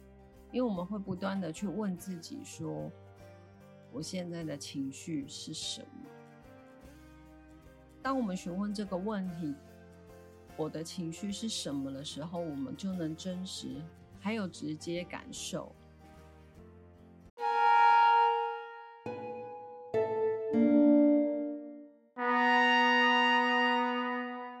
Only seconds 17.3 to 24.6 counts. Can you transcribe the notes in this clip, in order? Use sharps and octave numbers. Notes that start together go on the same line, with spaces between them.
A#4 G#5
B4 G#5
A4 E5
A#3 D4
B3 A#5